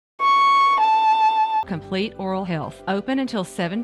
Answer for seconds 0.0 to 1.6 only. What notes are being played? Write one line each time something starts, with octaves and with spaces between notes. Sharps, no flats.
C#6
A5